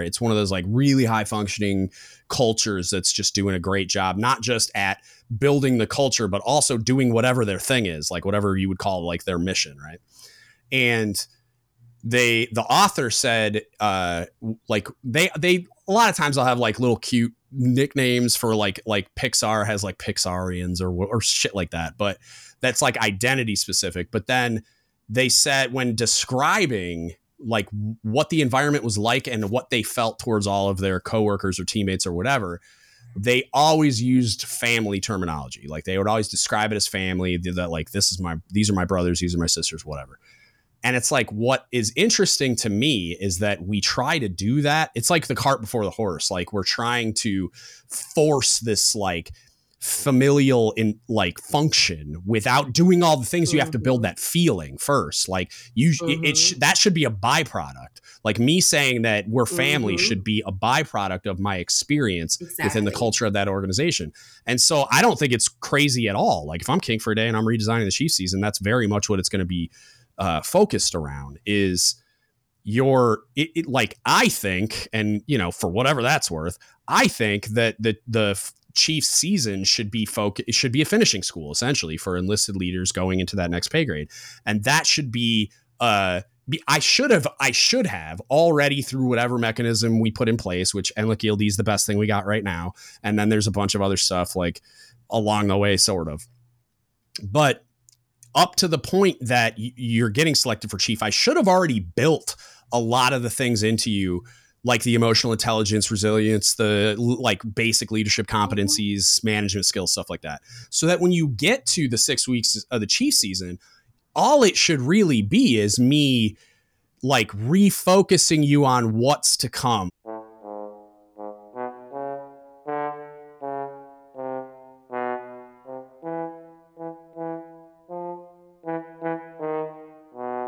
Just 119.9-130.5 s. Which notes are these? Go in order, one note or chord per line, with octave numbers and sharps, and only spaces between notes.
A2
G#2
G#2
B2
C#3
D3
C#3
C3
B2
C3
E3
E3
E3
F3
E3
E3
D#3
B2